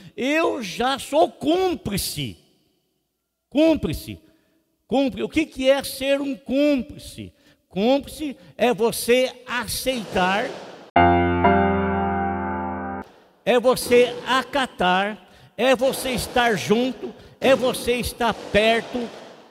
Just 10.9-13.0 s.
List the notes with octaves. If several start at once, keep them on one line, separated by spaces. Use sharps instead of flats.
F2 F5
G3 F5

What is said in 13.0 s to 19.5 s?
é você acatar, é você estar junto, é você estar perto,